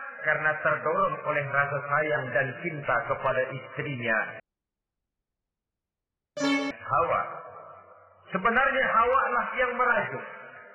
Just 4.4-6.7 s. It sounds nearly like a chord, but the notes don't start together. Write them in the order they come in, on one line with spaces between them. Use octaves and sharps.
D5 C#4 A4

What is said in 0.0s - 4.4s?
Karena terdorong oleh rasa sayang dan cinta kepada istrinya